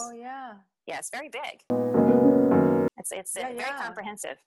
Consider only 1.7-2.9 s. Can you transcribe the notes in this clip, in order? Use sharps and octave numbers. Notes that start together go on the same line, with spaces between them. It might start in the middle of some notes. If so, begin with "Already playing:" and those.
Already playing: A#2 G#3 B3 D#4
F#2 C#3 G#3 A#3
B3
C#4
F#2 D#3 A#3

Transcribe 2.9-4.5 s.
It's it's yeah, very yeah. comprehensive.